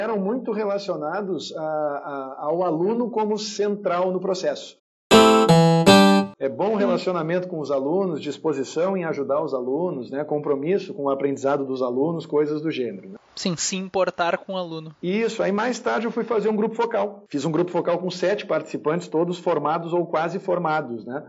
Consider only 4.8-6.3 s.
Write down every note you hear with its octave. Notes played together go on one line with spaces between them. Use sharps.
A3 C4 E4 G4
E3
G3 D4 G4